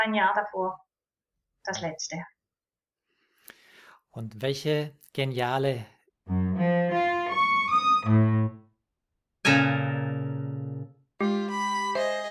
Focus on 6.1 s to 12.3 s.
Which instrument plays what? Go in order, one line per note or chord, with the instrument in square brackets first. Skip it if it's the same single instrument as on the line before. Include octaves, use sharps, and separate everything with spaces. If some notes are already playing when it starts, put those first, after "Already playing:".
[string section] F#2
F3
F4
C#6
D#6
A2
[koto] A#2 C#3 A4 A#4 G#5
[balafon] G#3 [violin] F4 [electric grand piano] G4
[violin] B5
[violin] G#4 D#5 [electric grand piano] C5 [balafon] E5